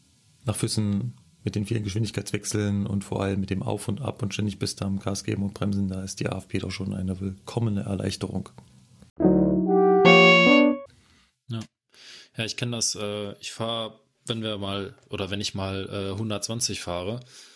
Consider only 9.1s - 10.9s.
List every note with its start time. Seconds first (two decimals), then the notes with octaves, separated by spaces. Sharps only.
9.20 D2 F#3 D#4 E4
9.68 G4 F#5
10.05 F3 A#3 F4 C#5
10.46 B3 D4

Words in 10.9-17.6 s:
Ja, ja ich kenne das. Äh, ich fahre, wenn wir mal oder wenn ich mal äh, 120 fahre,